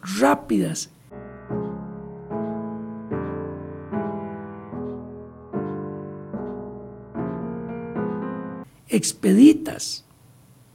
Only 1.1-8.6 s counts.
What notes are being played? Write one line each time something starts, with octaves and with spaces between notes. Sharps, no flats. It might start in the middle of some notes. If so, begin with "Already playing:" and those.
Already playing: C2 B2 G#3
C#2 C#3 F3 G#3
A2 E3 G#3
F2 D3 G3
G#2 E3 G3
E2 B2 G#3
G2 D3 G3 F4
C2 B2 G#3
D#2 C#3 F3 E4
A#3
A#3
G#2 F3 G#3 B3
C4